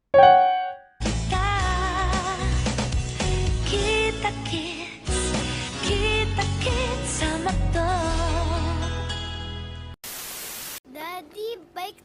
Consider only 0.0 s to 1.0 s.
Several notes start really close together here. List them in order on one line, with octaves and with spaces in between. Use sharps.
C#5 G5 F#5